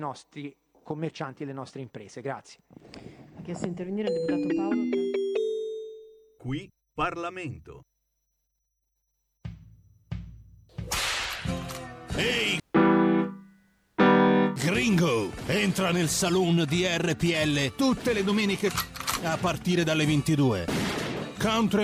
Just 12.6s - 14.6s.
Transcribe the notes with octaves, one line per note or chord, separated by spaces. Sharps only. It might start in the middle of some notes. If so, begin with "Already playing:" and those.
E3 G3 B3
D#3 G3 B3